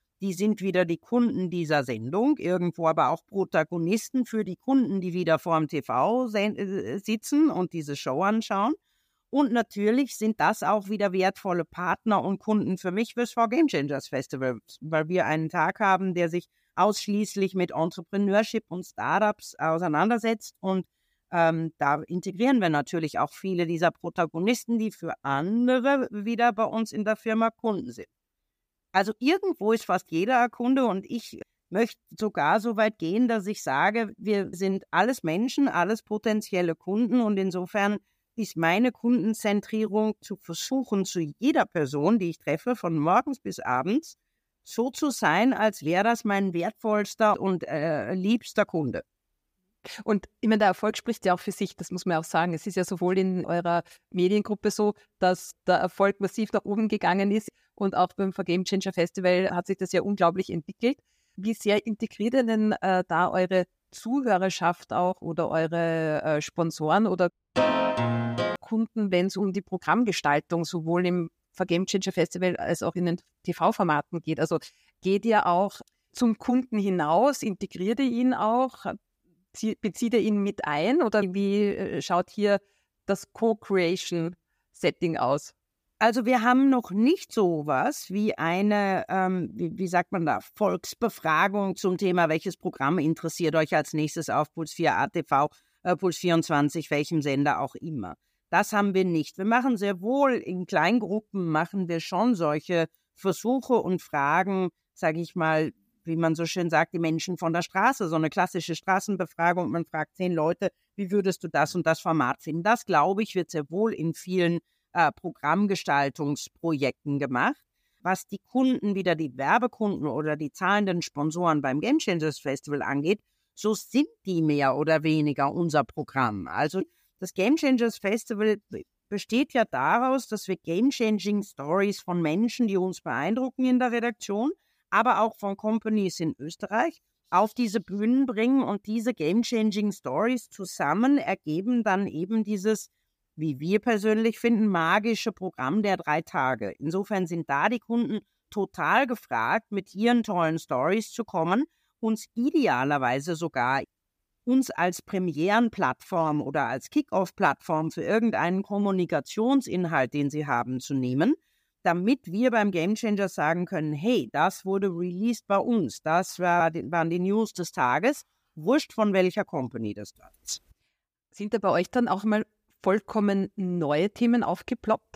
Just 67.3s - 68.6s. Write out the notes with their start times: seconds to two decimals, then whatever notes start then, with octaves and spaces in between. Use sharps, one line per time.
67.56 F3 A3 C4 D#4
67.97 A#2
68.38 F3 G#3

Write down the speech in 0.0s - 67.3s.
Die sind wieder die Kunden dieser Sendung, irgendwo aber auch Protagonisten für die Kunden, die wieder vor dem TV äh, sitzen und diese Show anschauen. Und natürlich sind das auch wieder wertvolle Partner und Kunden für mich fürs For Game Changers Festival, weil wir einen Tag haben, der sich ausschließlich mit Entrepreneurship und Startups auseinandersetzt. Und ähm, da integrieren wir natürlich auch viele dieser Protagonisten, die für andere wieder bei uns in der Firma Kunden sind. Also irgendwo ist fast jeder Kunde und ich möchte sogar so weit gehen, dass ich sage, wir sind alles Menschen, alles potenzielle Kunden und insofern ist meine Kundenzentrierung zu versuchen, zu jeder Person, die ich treffe, von morgens bis abends, so zu sein, als wäre das mein wertvollster und äh, liebster Kunde. Und immer der Erfolg spricht ja auch für sich, das muss man auch sagen. Es ist ja sowohl in eurer Mediengruppe so, dass der Erfolg massiv nach oben gegangen ist und auch beim Game Changer Festival hat sich das ja unglaublich entwickelt. Wie sehr integriert ihr denn äh, da eure Zuhörerschaft auch oder eure äh, Sponsoren oder